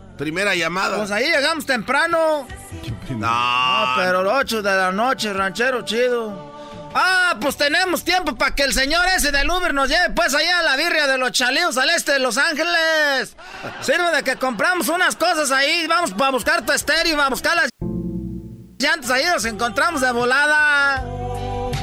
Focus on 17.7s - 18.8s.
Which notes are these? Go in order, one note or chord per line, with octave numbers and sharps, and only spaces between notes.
B1 A2 F3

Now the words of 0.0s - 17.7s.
Primera llamada. Pues ahí llegamos temprano. No. Ah, pero las 8 de la noche, ranchero chido. Ah, pues tenemos tiempo para que el señor ese del Uber nos lleve pues allá a la birria de los chalíos al este de Los Ángeles. Sirve de que compramos unas cosas ahí, vamos a buscar tu estéreo, a buscar las